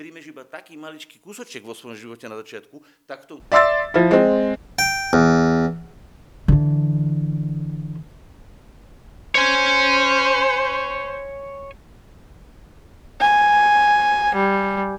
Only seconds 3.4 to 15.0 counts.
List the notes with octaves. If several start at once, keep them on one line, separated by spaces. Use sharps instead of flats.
D5 E5 C6 E6 A6
F3 E4
G#3 C4
G5
E2
D3 E3
C5 C#5 G#5
G#5
G3